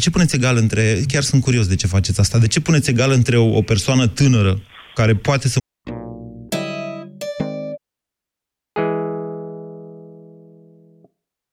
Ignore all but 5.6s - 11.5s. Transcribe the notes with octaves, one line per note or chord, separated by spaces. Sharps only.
B1 A#2
D3 F#3 G3 E4 D#5
D5
D#3 G#3 C4
E3 G#3 G#4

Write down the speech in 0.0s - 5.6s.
ce puneți egal între... Chiar sunt curios de ce faceți asta. De ce puneți egal între o, o persoană tânără care poate să